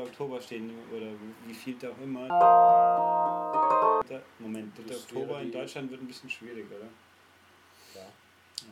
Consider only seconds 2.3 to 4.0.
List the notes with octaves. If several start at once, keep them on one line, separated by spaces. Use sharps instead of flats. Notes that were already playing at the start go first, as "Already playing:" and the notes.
Already playing: F3 F5
A#3 C5 D#5
F3
D#4
D#4
D#4 D#5
C#5
C5 D#5
A3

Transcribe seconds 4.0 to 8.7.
Da, Moment, 3. Das Oktober in Deutschland wird ein bisschen schwierig, oder? Ja.